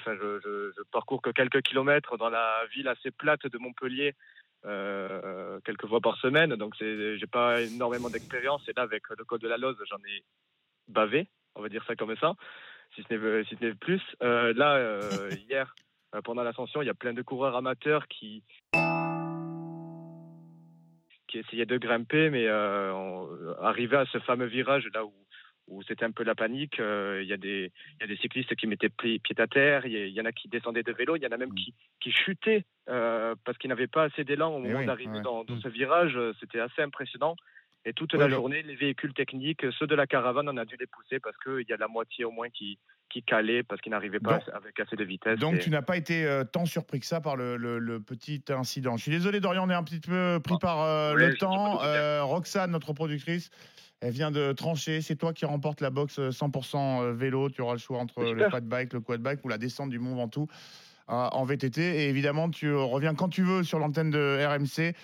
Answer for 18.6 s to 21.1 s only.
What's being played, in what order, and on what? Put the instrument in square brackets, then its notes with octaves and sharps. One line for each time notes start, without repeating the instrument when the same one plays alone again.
[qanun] E3 B3 D4 [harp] E7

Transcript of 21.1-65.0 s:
qui essayaient de grimper, mais euh, on, arrivé à ce fameux virage là où, où c'était un peu la panique, euh, il y a des, il y a des cyclistes qui mettaient pied, à terre, il y, en a qui descendaient de vélo, il y en a même qui, qui chutaient euh, parce qu'ils n'avaient pas assez d'élan au Eh moment oui, d'arriver ouais. dans, dans ce virage. Euh, C'était assez impressionnant. Et toute Ouais, la journée, les véhicules techniques, ceux de la caravane, on a dû les pousser parce qu'il y a la moitié au moins qui, qui calaient parce qu'ils n'arrivaient pas Donc- avec assez de vitesse. Donc Et- tu n'as pas été euh, tant surpris que ça par le, le- le petit incident. Je suis désolé Dorian, on est un petit peu pris par euh, Ah. Le temps. Euh, Roxane, notre productrice, elle vient de trancher. C'est toi qui remporte la box euh, 100% vélo. Tu auras le choix entre le fat bike, le quad bike ou la descente du Mont Ventoux en VTT. Et évidemment, tu reviens quand tu veux sur l'antenne de RMC.